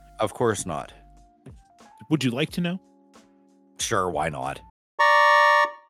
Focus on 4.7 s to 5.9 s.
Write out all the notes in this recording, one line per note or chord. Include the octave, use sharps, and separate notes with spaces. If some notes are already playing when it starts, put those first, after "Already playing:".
D5 A#5 C#6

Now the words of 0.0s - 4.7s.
Of course not. Would you like to know? Sure, why not?